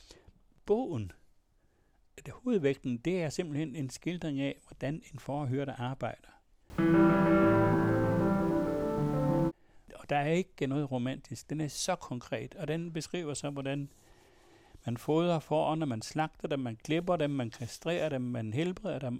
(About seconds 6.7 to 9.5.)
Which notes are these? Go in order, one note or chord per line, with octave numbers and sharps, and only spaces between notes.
E3
G3
E3
G3
A2
E3
A2
C4
E3
G3
E3
D4
A4
A3
D3
C4
E3